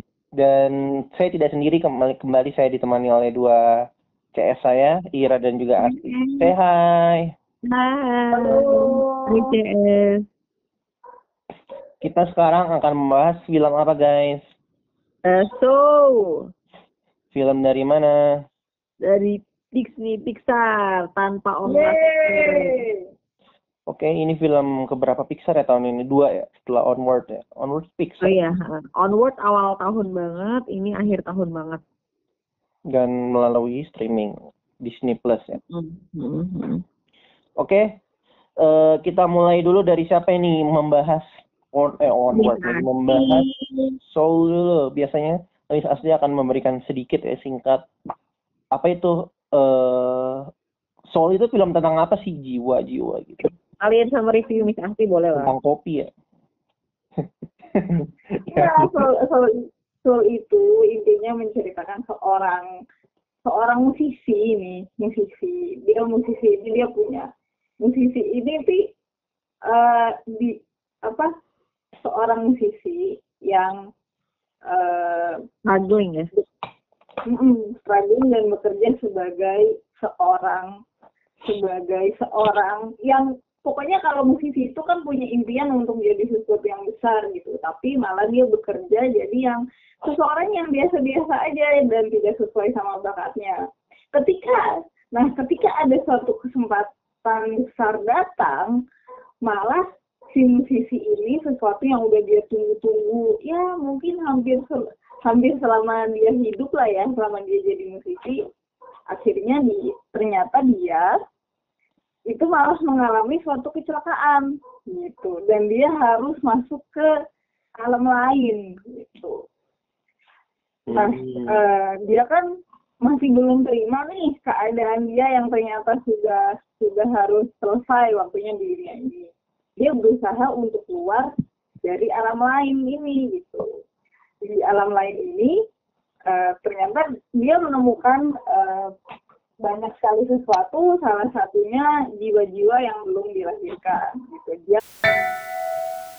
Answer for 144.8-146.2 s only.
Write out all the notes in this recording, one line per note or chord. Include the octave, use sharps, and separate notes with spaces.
E5 F#5 A6 B6 C#7